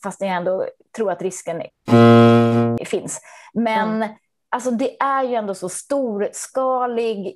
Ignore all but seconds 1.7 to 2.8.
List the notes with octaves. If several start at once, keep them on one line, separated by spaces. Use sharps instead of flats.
A#2